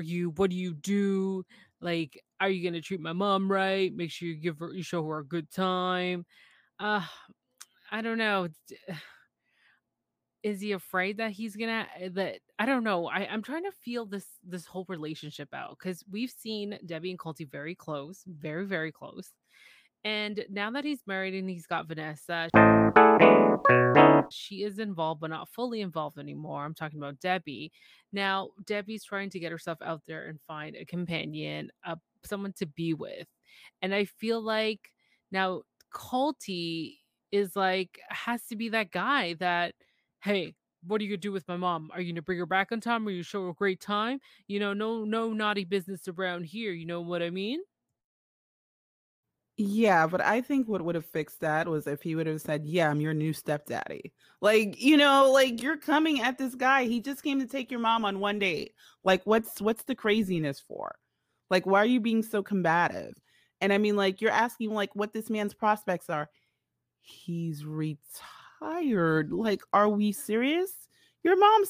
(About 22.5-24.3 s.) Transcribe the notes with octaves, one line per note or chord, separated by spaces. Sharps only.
A1 A2 C5 D#5 A5
A3 E4 G#4 A4 D5 F#5
E3 F#3 G#3 A3 B3 D4
B2 C#5
D3 B3 C#4 D#4 E4